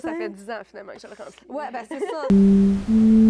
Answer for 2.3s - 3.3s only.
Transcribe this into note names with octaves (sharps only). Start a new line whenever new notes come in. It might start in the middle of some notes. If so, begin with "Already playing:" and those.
Already playing: G3
A3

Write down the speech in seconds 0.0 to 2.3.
Ça fait 10 ans, finalement, que je le remplis. Ouais, ben c'est ça.